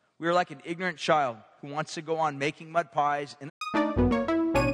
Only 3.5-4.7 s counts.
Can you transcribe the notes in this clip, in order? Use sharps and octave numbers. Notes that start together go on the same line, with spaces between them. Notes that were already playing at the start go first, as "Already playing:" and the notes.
D#6
A3 D4 D#4 D5
G#1 F#2 B3
A#3 C#5
E4
A1 B2 C#4 D4 C#5 D#7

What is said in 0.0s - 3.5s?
We are like an ignorant child who wants to go on making mud pies in